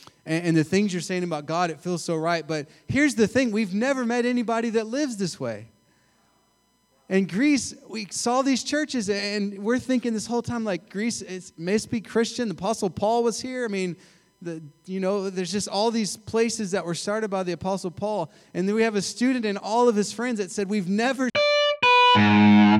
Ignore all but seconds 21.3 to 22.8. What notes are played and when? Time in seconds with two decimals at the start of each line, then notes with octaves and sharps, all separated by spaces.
21.36 D5
21.83 B4
22.15 G#2